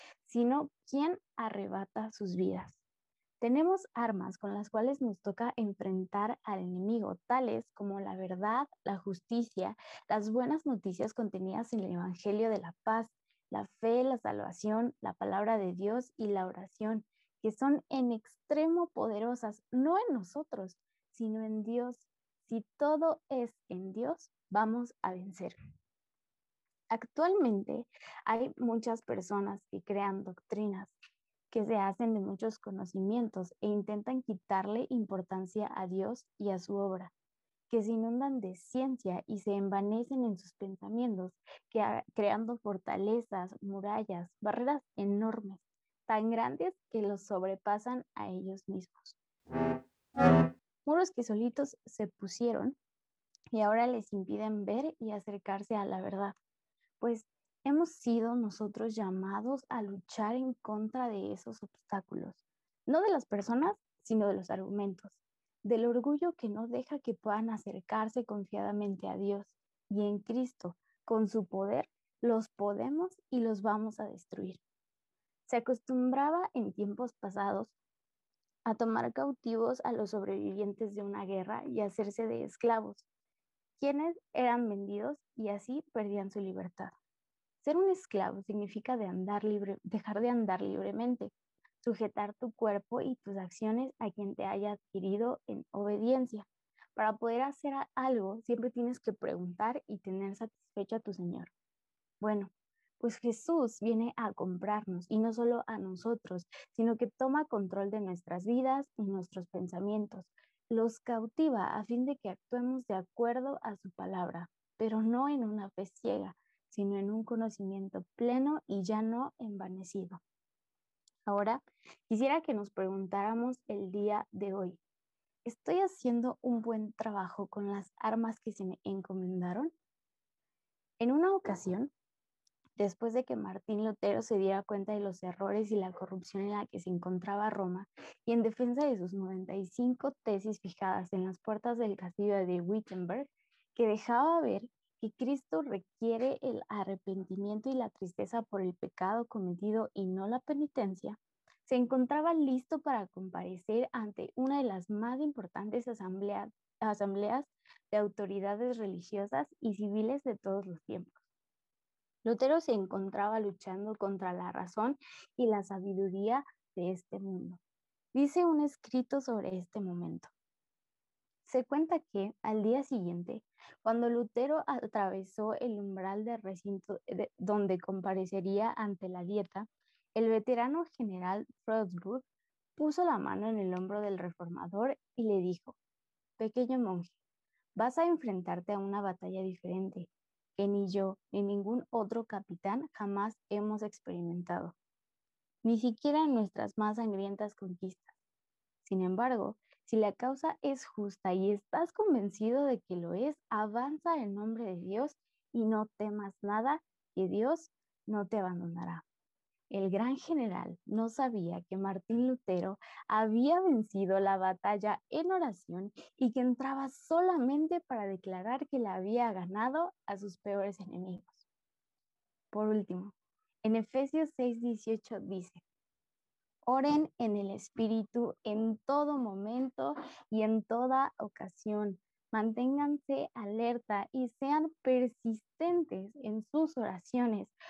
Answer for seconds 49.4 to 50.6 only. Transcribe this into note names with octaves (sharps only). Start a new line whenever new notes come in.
E2 C3 E3
E2 C3 E3 B3 C#4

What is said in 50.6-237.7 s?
Muros que solitos se pusieron y ahora les impiden ver y acercarse a la verdad, pues hemos sido nosotros llamados a luchar en contra de esos obstáculos no de las personas, sino de los argumentos, del orgullo que no deja que puedan acercarse confiadamente a Dios y en Cristo, con su poder, los podemos y los vamos a destruir. Se acostumbraba en tiempos pasados a tomar cautivos a los sobrevivientes de una guerra y hacerse de esclavos, quienes eran vendidos y así perdían su libertad. Ser un esclavo significa dejar de andar libremente, sujetar tu cuerpo y tus acciones a quien te haya adquirido en obediencia. Para poder hacer algo, siempre tienes que preguntar y tener satisfecho a tu Señor. Bueno, pues Jesús viene a comprarnos y no solo a nosotros, sino que toma control de nuestras vidas y nuestros pensamientos. Los cautiva a fin de que actuemos de acuerdo a su palabra, pero no en una fe ciega, sino en un conocimiento pleno y ya no envanecido. Ahora, quisiera que nos preguntáramos el día de hoy, ¿estoy haciendo un buen trabajo con las armas que se me encomendaron? En una ocasión, después de que Martín Lutero se diera cuenta de los errores y la corrupción en la que se encontraba Roma, y en defensa de sus 95 tesis fijadas en las puertas del castillo de Wittenberg, que dejaba ver que Cristo requiere el arrepentimiento y la tristeza por el pecado cometido y no la penitencia, se encontraba listo para comparecer ante una de las más importantes asambleas de autoridades religiosas y civiles de todos los tiempos. Lutero se encontraba luchando contra la razón y la sabiduría de este mundo. Dice un escrito sobre este momento. Se cuenta que al día siguiente, cuando Lutero atravesó el umbral del recinto donde comparecería ante la dieta, el veterano general Frostburg puso la mano en el hombro del reformador y le dijo, Pequeño monje, vas a enfrentarte a una batalla diferente que ni yo ni ningún otro capitán jamás hemos experimentado, ni siquiera en nuestras más sangrientas conquistas. Sin embargo, si la causa es justa y estás convencido de que lo es, avanza en nombre de Dios y no temas nada, que Dios no te abandonará. El gran general no sabía que Martín Lutero había vencido la batalla en oración y que entraba solamente para declarar que la había ganado a sus peores enemigos. Por último, en Efesios 6:18 dice, oren en el Espíritu en todo momento y en toda ocasión Manténganse alerta y sean persistentes en sus oraciones